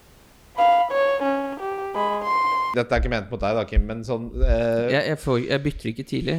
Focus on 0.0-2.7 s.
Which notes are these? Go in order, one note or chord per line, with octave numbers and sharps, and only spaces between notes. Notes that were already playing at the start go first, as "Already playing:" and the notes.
F5 B5
C#5
C#4
G4
G#3 B5
C6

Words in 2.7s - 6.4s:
Dette er ikke ment mot deg, da, Kim, men sånn uh, jeg, jeg, får, jeg bytter ikke tidlig.